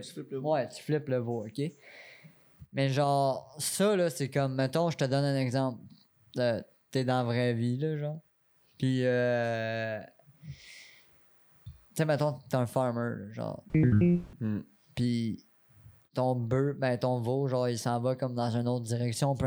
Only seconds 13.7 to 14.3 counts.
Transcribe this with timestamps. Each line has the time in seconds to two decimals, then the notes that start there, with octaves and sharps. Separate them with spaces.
13.74 D#3
13.83 B2
13.92 G#2
14.01 F3